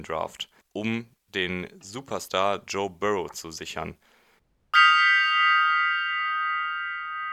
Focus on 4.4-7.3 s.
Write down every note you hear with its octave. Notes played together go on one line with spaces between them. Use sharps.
D#6 F6 G6 B6 C#7 F7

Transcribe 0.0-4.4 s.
Draft, um den Superstar Joe Burrow zu sichern.